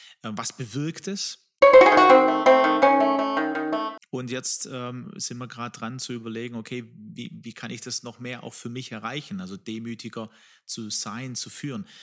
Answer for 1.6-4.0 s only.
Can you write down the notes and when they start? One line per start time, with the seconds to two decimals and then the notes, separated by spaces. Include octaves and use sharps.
1.62 C#5
1.73 A3 C5
1.81 F#4
1.86 G#4
1.92 D#3
1.97 F#4
2.10 D#3 C4
2.28 A3
2.46 A3 C4
2.64 D#3
2.82 D#3 C#4
3.00 A3
3.19 A3
3.37 D#3
3.55 D#3
3.73 A3